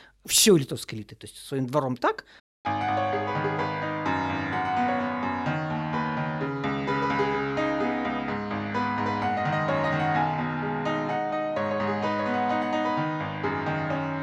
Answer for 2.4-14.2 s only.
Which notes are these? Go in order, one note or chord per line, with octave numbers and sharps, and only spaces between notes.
G#1 G#5
F#5
G#1
C#5
G#1 G#4
B4
D#3
G#4
G#1 B4
D#4
F#2
G#1
F#2 F#5
F#5
B3
C#5
B3
F#2
D#3
D#2
D#2 B4
D#3
C#3
C#2
C#3 B4
B4
C#2
G#4
C#3
D#4
B3 G#4
C#2
G#2
G#1
B3 B4
G#2
B4
F#1 F#5
D#5
D#3
D#5
F#2 C#5
D#5
D#3
F#5
B1 G#5
B2
G#3
D#4
D#4 F#5
D#4 D#5
G#2 C#5
C#5
G#2
G#4
D#4 B4
C#5
B3
F#5
D#4 F#5
F#5
D#4
B4
D#3
G#1
F#2 G#4
D#3
C#4